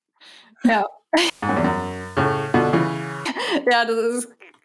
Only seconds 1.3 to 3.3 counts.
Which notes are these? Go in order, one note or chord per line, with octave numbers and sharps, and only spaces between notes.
G#2
F#2
E2
F#2
A2 C#3
B2 D3
C#3 E3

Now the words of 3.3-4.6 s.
ja das ist